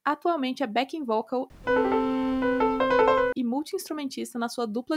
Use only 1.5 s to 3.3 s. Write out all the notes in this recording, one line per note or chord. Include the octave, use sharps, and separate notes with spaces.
C4 B4
A4
G4
A4
B4
A4
C5
B4
A4
C5
B4